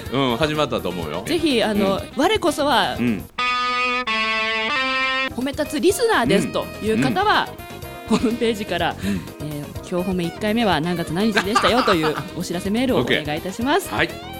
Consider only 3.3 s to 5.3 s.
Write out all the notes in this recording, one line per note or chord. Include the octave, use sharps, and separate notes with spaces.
B3
A3
D4
C4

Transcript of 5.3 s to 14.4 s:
褒め立つリスナーですという方は、ホームページから、ん。えー今日褒め1回目は何月何日でしたよというお知らせメールをお願いいたします。はい